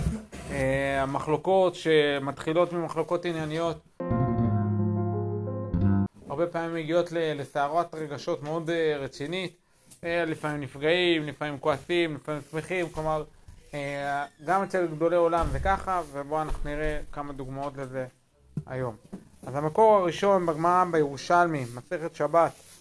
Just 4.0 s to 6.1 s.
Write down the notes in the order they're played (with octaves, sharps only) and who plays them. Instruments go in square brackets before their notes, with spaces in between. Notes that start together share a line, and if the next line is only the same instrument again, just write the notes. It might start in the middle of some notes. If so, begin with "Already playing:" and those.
Already playing: [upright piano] F3 C4
[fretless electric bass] A#2 [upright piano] F4
[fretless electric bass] C3
[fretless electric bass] A#2 [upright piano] F4
[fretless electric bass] A#2
[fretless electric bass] G#2 [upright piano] F4
[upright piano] F4
F3
F4
G#3
G#3
C4
C4
[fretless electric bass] F2
[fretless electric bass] G2 [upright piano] F4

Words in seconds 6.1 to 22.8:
הרבה פעמים מגיעות ל- לסערות רגשות מאוד אה, רצינית, אה, לפעמים נפגעים, לפעמים כועסים, לפעמים שמחים, כלומר, אה, גם אצל גדולי עולם זה ככה, ובואו אנחנו נראה כמה דוגמאות לזה היום. אז המקור הראשון בגמרא בירושלמי, מסכת שבת,